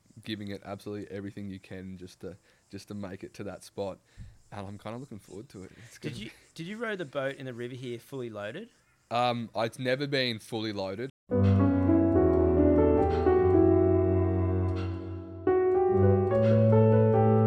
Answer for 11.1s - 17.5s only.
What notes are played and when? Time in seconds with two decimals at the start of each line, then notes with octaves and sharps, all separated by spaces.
11.31 G2 B3
11.59 C#4
11.73 F#2
11.88 E4
12.15 E2 F#4
12.57 D4
12.78 A4
12.97 E2 G4
13.26 F#4
13.40 F#2
13.54 E4
15.47 F#4
15.75 G4
15.89 G2
16.03 B4
16.31 A2 C#5
16.51 B4
16.72 A4
16.92 B4
17.13 A2 G4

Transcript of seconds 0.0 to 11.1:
giving it absolutely everything you can just to just to make it to that spot, and I'm kind of looking forward to it. It's Did you did you row the boat in the river here fully loaded? Um, it's never been fully loaded.